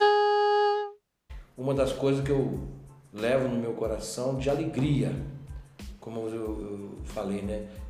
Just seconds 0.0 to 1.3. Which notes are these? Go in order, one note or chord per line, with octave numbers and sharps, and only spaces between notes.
G#4